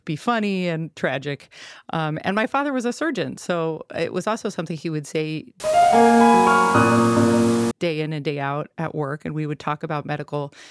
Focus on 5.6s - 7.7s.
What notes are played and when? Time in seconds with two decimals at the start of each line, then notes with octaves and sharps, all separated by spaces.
5.64 D#5
5.74 F5
5.83 F#5
5.93 A#3 F5 G#5
6.20 G#5 B5
6.34 F#3
6.47 C#6 F6
6.74 A#2 D#6 F#6
7.16 A#2